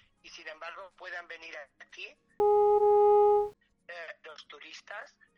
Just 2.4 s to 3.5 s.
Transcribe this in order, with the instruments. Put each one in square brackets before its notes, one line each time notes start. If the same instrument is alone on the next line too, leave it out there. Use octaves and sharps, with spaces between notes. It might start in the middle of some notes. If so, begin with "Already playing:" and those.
Already playing: [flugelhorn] G#4
G#4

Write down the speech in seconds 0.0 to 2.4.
Y sin embargo puedan venir aquí